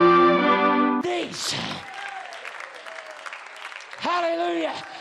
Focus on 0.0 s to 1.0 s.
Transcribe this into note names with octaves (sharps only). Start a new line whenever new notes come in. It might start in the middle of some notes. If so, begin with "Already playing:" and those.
Already playing: F3 C4 D5
G3 B3 D4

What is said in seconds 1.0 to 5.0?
these. Hallelujah.